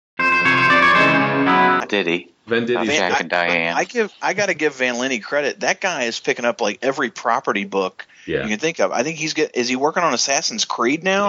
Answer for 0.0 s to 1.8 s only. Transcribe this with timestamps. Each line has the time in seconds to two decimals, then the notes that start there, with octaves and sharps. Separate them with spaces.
0.19 F2 C5
0.32 C5
0.45 C3 F3 C#5
0.57 C5
0.70 F2 D5
0.82 C#5
0.95 C#3 E3 G#3 C5
1.20 C#3
1.46 F#3 B3 E4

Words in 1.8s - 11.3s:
guy. ditty. Venditti's Van- Jack I, and Diane. I give I got to give Van Lente credit. That guy is picking up like every property book Yeah. you can think of. I think he's get is he working on Assassin's Creed now?